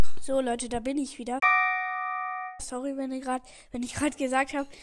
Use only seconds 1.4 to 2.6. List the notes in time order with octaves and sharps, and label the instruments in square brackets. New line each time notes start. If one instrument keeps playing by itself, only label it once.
[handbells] F#5 D6 D#6 A#6 D7